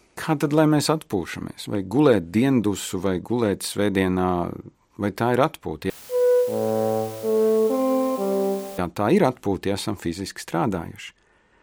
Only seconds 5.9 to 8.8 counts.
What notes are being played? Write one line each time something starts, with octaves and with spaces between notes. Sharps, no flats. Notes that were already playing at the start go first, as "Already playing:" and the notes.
B4
A2
A3
C4
G3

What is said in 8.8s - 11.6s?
Jā, tā ir atpūta, ja esam fiziski strādājuši.